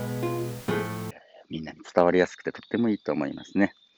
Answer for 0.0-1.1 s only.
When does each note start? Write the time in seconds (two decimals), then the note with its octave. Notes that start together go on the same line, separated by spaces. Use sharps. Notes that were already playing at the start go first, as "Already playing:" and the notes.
Already playing: B2 G#3 B3
0.23 F4
0.68 A2 F3 A3 G#4